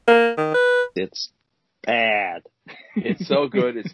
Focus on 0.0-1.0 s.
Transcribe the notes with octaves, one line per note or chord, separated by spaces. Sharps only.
A#3
D#3
B4